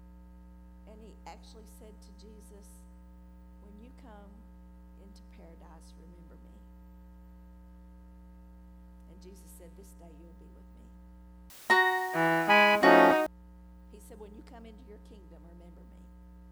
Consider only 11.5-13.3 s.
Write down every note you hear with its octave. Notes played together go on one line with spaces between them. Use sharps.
F#4 A#5
E3
G#3 G#5 B5
F3 A3 C#4 D#4 F#4